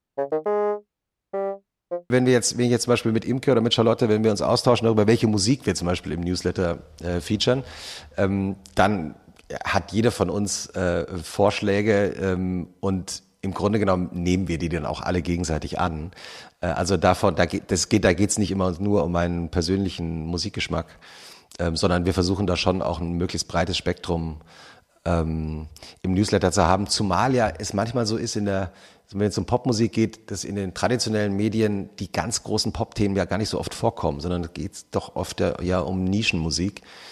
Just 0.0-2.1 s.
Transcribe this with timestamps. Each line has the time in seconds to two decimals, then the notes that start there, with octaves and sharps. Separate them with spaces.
0.18 C#3
0.32 D#3
0.46 G#3
1.33 G3
1.91 F3